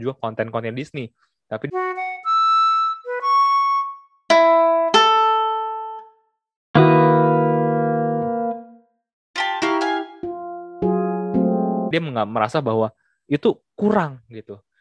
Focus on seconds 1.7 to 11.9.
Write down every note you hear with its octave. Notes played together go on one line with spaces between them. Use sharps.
F#4
F#5
E6
B4
C#6
E4
A4
D#3 A#3 E4 F#4 B4 D#6
F4 G4 A5
E4 F#4 G4 A#4 F5
F5 G#5
F4
F#3 F4 G#4
F#3 G#3 A3 C4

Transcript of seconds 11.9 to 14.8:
dia merasa bahwa itu kurang gitu